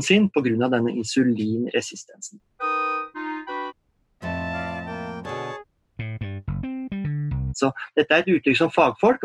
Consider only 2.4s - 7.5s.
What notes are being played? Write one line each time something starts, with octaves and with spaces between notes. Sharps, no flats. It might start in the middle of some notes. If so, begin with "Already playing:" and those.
D#4 A#4 B4 G5 D#6
D#4 F4
D4 F#4 B4 G5 B5
F2 A2 F3 E5 A5
F4 D5 F5
A#3 G5
B2 D3 G#4 C#5 A5
A2
G2
F#1
C4
G3
D3
C2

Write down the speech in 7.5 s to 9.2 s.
Så Dette er et uttrykk som fagfolk,